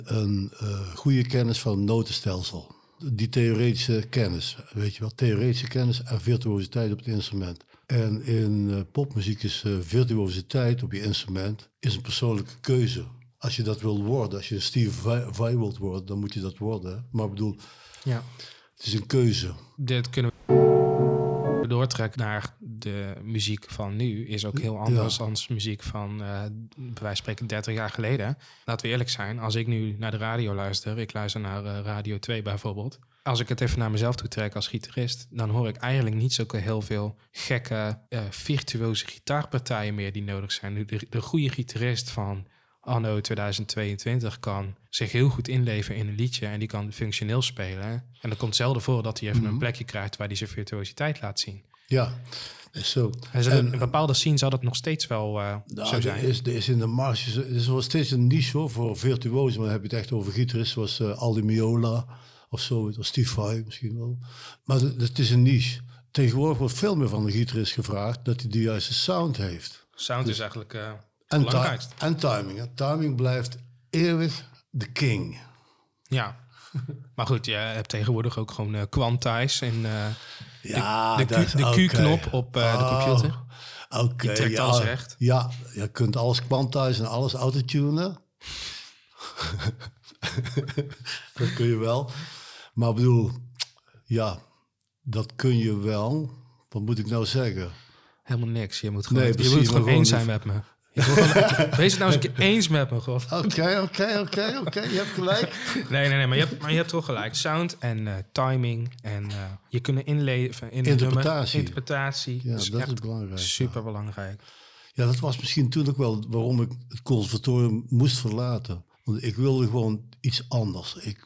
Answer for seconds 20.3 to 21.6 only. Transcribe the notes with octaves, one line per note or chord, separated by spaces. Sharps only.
C#2 B2 F#3 A3 A4
C#2 B2 F#3 A3
D#3 A3 C#4 C#5